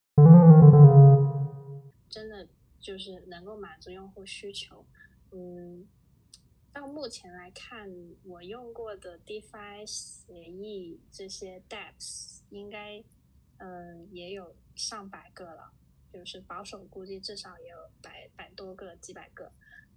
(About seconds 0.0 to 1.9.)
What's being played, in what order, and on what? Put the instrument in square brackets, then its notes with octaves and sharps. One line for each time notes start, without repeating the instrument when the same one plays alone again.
[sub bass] D3
E3
F3
E3
D#3
D3
D3
C#3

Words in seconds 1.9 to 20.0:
真的就是能够满足用户需求。嗯。到目前来看，我用过的 DeFi 协议这些 Dapps 应该，嗯，也有上百个了，就是保守估计至少也有百百多个、几百个。